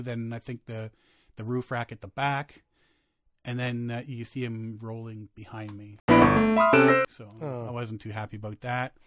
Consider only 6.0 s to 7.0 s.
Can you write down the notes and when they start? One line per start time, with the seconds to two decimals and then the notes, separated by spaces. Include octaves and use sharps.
6.08 A#1 B3 D4 E4 B5 D7
6.21 G1 C#6
6.36 A3
6.57 E5 B5 C6 D#6 F6
6.73 C3 C#4 A4 F#6 D7 E7
6.88 C5 E6 A#6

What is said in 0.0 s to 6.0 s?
Then I think the the roof rack at the back, and then uh, you see him rolling behind me.